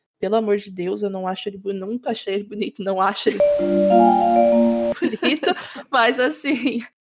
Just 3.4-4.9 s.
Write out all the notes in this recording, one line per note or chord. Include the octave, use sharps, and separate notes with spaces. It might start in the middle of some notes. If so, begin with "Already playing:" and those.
Already playing: D5
G3 D4 F4
G3 A#3 F4 F5
G#5
G5
A#3 F4 F5
D5
A#3 F4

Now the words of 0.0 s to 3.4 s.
pelo amor de Deus, eu não acho ele nunca achei ele bonito, não acho ele